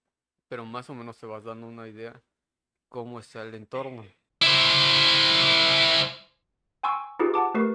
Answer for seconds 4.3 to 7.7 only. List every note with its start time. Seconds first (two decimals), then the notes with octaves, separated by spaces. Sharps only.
4.42 E4 C5
6.83 G5 G#5 C6 C#6 E6
7.19 D#4 F4 G4 G#4 B4
7.34 F#5 A5 D6
7.54 A3 G4 A#4 B4 C#6 C7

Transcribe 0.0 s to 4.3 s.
Pero más o menos te vas dando una idea cómo está el entorno.